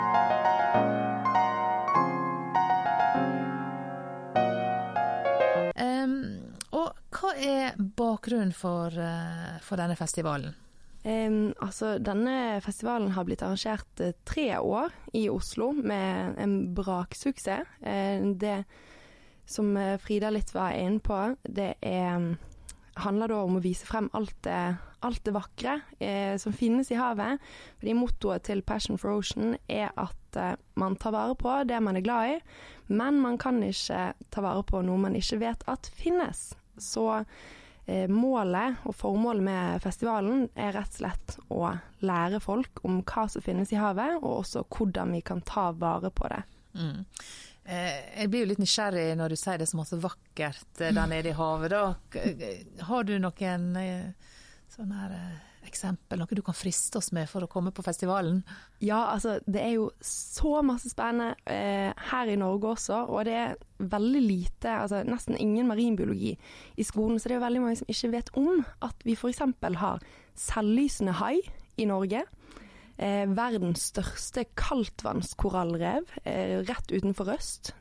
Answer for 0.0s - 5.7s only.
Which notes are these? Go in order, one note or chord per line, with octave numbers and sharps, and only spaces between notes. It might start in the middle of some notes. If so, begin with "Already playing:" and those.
Already playing: A#2 F#3 A#3 F#5 G#5 A#5 C6
F5 G#5
D#5 F#5
F#5 A#5
F5 G#5
A#2 G#3 C#4 D#5 F#5
C6
F#5 A#5
C#6
C#3 F3 C4 G#5 C6
F#5 A#5
F#5 A#5
F5 G#5
F5 G#5
C#3 F#3 C4
A#2 F#3 A#3 D#5 F#5
F5 G#5
C#5 F5
C5 D#5
F3